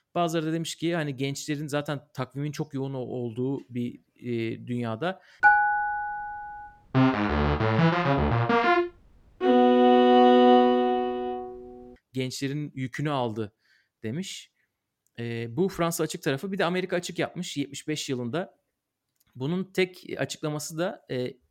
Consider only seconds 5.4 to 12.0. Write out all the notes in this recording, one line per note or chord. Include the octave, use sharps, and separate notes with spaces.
G#5 F#6
C3
G#2
D2
D2
A2
E3
F3
C#3
D2
A#2
A#3
F4
B3 F#4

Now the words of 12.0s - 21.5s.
gençlerin yükünü aldı demiş. E, bu Fransa açık tarafı bir de Amerika açık yapmış 75 yılında. Bunun tek açıklaması da e,